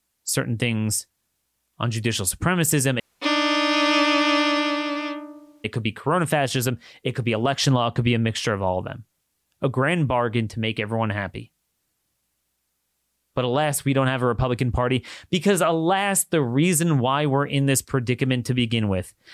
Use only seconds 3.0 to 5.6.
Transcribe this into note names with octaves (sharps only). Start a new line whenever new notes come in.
D4 D#4